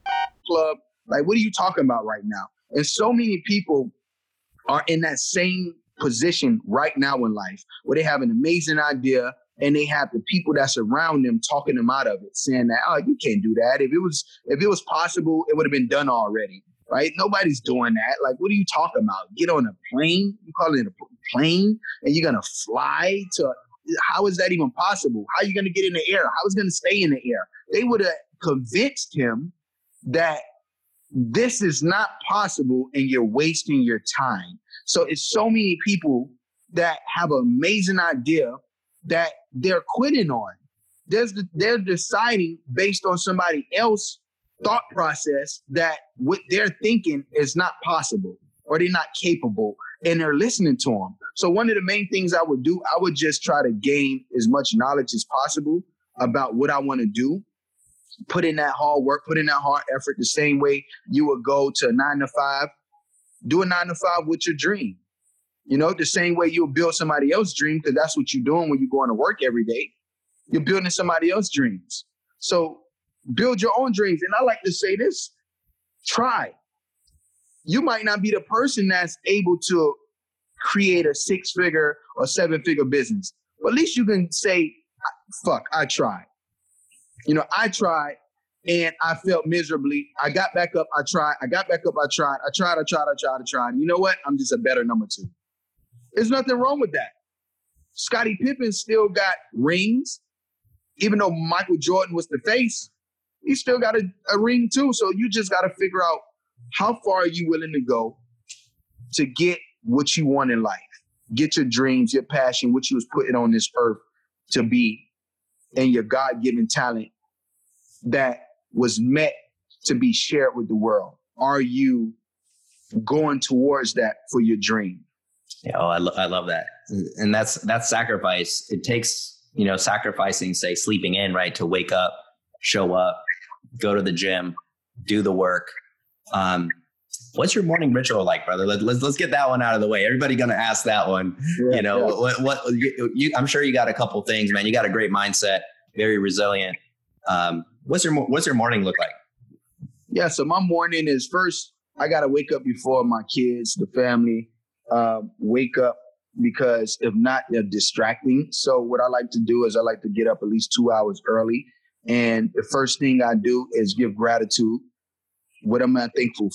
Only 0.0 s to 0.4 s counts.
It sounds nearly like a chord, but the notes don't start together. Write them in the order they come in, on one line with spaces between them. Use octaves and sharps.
G5 F#5 A#5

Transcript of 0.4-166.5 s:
club? Like, what are you talking about right now? And so many people are in that same position right now in life where they have an amazing idea and they have the people that's around them talking them out of it, saying that, oh, you can't do that. If it was, if it was possible, it would have been done already right? Nobody's doing that. Like, what are you talking about? Get on a plane? You call it a plane and you're to fly to, how is that even possible? How are you to get in the air? How is going to stay in the air? They would have convinced him that this is not possible and you're wasting your time. So it's so many people that have an amazing idea that they're quitting on. There's, they're deciding based on somebody else thought process that what they're thinking is not possible or they're not capable and they're listening to them. So one of the main things I would do, I would just try to gain as much knowledge as possible about what I want to do. Put in that hard work, put in that hard effort the same way you would go to a nine to five. Do a nine to five with your dream. You know, the same way you'll build somebody else's dream, because that's what you're doing when you're going to work every day. You're building somebody else's dreams. So build your own dreams. And I like to say this try. You might not be the person that's able to create a six figure or seven figure business, but at least you can say, fuck, I tried. You know, I tried and I felt miserably. I got back up, I tried, I got back up, I tried, I tried, I tried, I tried, I tried. you know what? I'm just a better number two. There's nothing wrong with that. Scottie Pippen still got rings, even though Michael Jordan was the face he still got a, a ring too. So you just got to figure out how far are you willing to go to get what you want in life, get your dreams, your passion, what you was putting on this earth to be, and your God given talent that was meant to be shared with the world. Are you going towards that for your dream? Yeah, oh, I, lo- I love that, and that's that's sacrifice. It takes you know sacrificing, say, sleeping in, right, to wake up, show up, go to the gym, do the work. Um, What's your morning ritual like, brother? Let, let's let's get that one out of the way. Everybody gonna ask that one. Yeah, you know yeah. what? What you, you, I'm sure you got a couple things, man. You got a great mindset, very resilient. Um, what's your what's your morning look like? Yeah, so my morning is first, I got to wake up before my kids, the family, uh, wake up because if not, they're distracting. So, what I like to do is I like to get up at least two hours early. And the first thing I do is give gratitude. What am I thankful